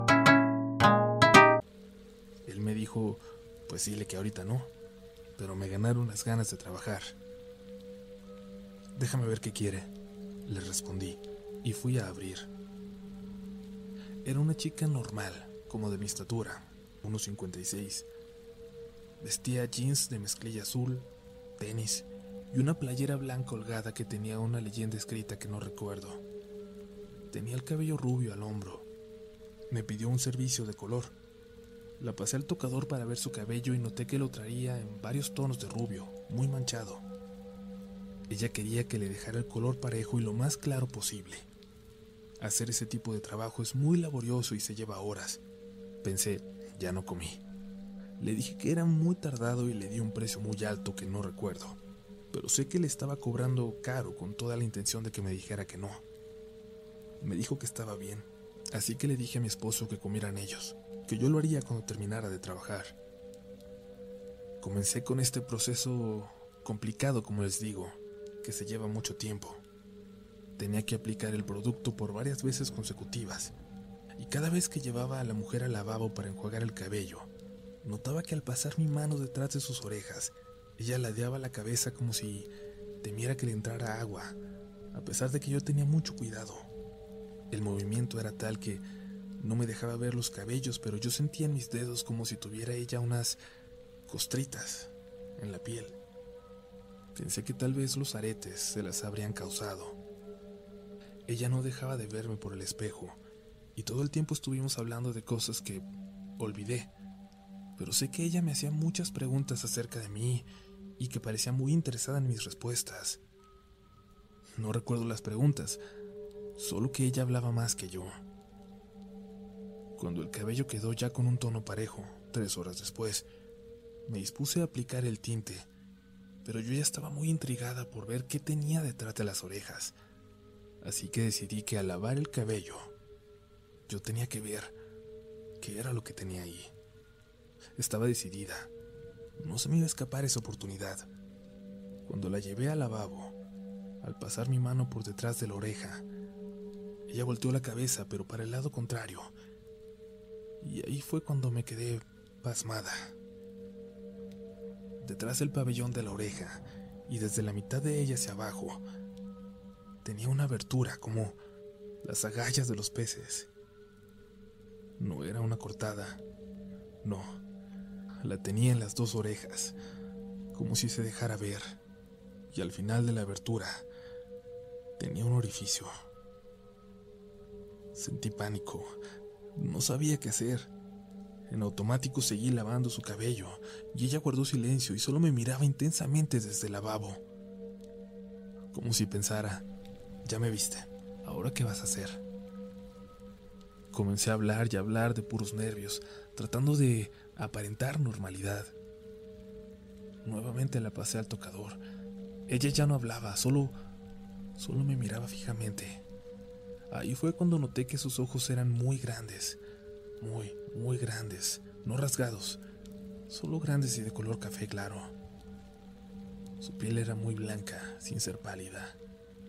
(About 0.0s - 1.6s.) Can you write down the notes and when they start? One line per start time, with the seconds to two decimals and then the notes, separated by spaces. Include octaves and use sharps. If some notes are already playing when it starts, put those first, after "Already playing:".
Already playing: A#2 G3
0.08 C#4 E4
0.26 C#4 E4
0.80 A#2 G#3
1.22 E4
1.34 D#4 G4